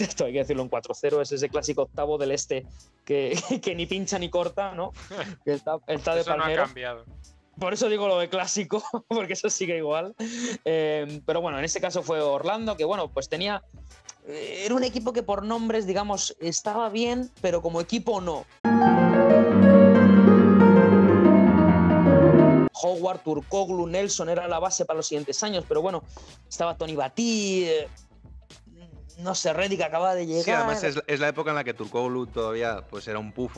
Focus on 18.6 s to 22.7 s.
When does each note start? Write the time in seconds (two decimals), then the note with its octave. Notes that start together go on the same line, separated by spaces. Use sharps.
18.64 A#3 G#5
18.81 G5
18.86 F3
18.97 C5
19.08 A#3
19.13 C#5
19.30 A#3 D#5
19.51 G2
19.62 C#5
19.73 A#3
19.94 G2 C5
20.16 A#3
20.27 G#4
20.38 G2
20.59 F3 A#4
20.76 C5
20.81 G2
20.92 G#4
21.03 G2 F4
21.24 C3 D#4
21.46 F2
21.57 D#4
21.68 F2
21.90 F2 D#4
22.06 C#4
22.12 D#3
22.22 F4
22.33 C3
22.38 D#4